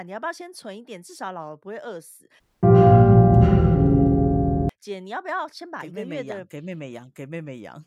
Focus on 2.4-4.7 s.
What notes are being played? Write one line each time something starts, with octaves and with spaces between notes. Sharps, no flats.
A#1 F4 G4
A#2
A#1
E1
E2
C#3